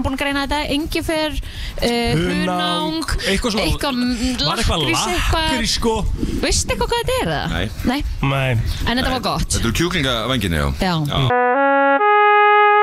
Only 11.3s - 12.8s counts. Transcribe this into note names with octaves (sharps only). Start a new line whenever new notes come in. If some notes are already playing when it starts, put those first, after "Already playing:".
Already playing: B3
C#4
G#4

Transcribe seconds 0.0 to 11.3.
búin að greina þetta, engifer, uh, hunang, eitthvað eitthvað lakrís, eitthvað, sko veistu eitthvað hvað þetta er það? Nei. Nei, Nei en þetta var gott. Þetta eru kjúklingavenginu, já Já.